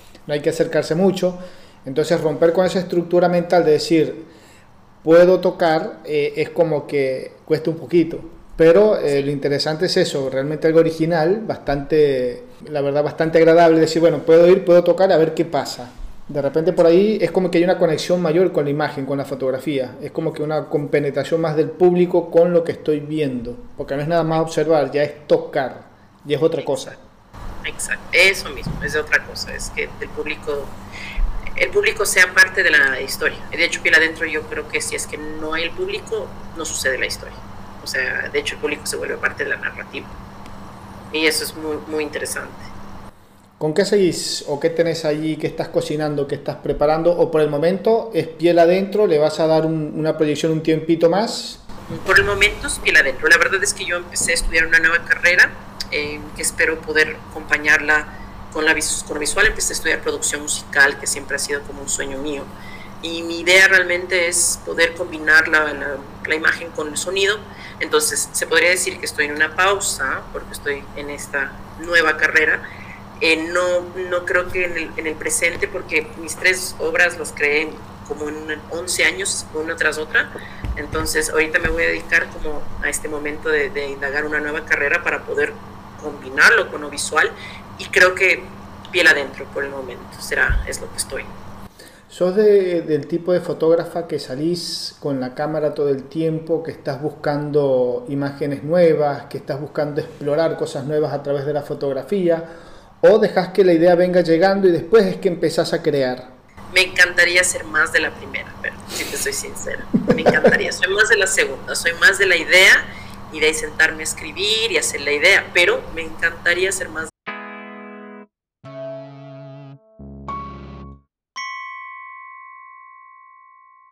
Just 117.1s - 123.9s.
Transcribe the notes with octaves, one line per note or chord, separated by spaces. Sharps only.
G#3 B3 E4 G#4
C#3 A3
C#2
F3 G3 C#6
C6 C#6 B6 C#7